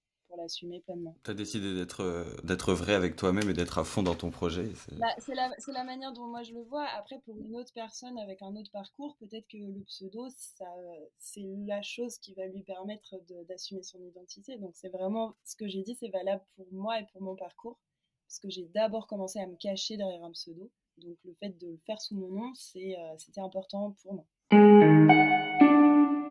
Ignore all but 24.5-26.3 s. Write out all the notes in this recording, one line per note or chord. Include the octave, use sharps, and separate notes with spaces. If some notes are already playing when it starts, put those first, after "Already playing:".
G#3
D#3
F#5
D4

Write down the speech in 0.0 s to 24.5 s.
pour l'assumer pleinement. Tu as décidé d'être d'être vrai avec toi-même et d'être à fond dans ton projet. Bah, c'est la, la, manière dont moi je le vois. Après, pour une autre personne avec un autre parcours, peut-être que le pseudo, c'est la chose qui va lui permettre d'assumer son identité. Donc c'est vraiment ce que j'ai dit, c'est valable pour moi et pour mon parcours parce que j'ai d'abord commencé à me cacher derrière un pseudo. Donc le fait de le faire sous mon nom, euh, c'était important pour moi.